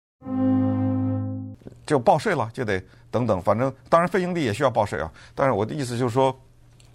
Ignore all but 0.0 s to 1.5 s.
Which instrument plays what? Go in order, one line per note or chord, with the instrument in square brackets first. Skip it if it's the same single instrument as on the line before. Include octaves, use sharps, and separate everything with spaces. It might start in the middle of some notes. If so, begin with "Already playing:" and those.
[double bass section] G#2 C4